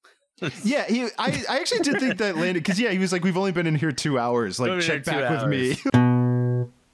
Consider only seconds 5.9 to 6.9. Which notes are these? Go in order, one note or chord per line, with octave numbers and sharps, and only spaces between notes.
B2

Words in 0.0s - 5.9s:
yeah. He, I, I actually did think that landed because yeah, he was like, we've only been in here two hours. Like, check here two back with me.